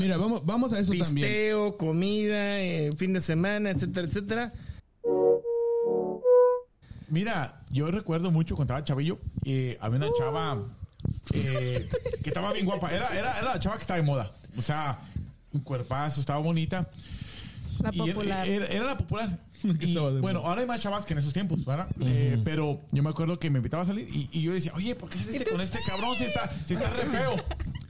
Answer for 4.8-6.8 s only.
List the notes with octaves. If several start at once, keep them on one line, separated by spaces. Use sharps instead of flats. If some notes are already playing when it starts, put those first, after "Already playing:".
D2 D3 F#3 A#4
A#4
F#2 D3 F#3 A3
B4